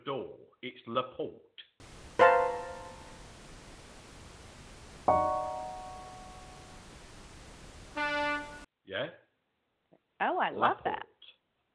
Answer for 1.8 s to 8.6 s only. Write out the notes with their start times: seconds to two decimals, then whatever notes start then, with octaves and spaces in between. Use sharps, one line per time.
2.19 B4 C5 F5 A5 A#5
5.08 D5 D#5 F#5 A#5 C#6
7.97 D4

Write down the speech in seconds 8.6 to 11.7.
Yeah. oh I La love that.